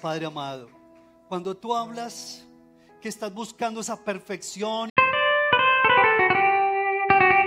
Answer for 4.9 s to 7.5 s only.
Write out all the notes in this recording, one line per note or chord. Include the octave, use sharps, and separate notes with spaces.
C5
D5
B4
C5
A4
B4
G4
A4
F#4
F#4
G4
G4
F#4
G4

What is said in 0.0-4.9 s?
Padre amado. Cuando tú hablas que estás buscando esa perfección